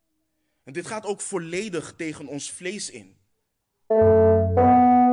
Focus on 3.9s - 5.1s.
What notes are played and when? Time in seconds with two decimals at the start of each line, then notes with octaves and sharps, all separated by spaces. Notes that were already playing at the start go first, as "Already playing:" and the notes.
Already playing: A3
4.01 F#2
4.57 B3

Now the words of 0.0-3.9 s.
En dit gaat ook volledig tegen ons vlees in.